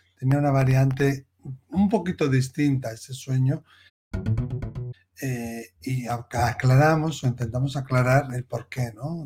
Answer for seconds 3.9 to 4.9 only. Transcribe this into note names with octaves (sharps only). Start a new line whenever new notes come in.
F#2
A2
B2
B2
A2
B2